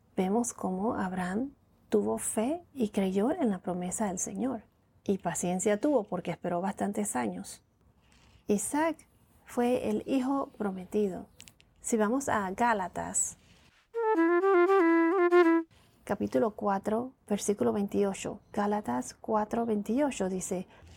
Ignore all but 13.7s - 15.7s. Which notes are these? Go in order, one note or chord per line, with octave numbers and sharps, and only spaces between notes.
A#4
A4
E4
F4
G4
F4
G4
E4
G4
F4
F4
E4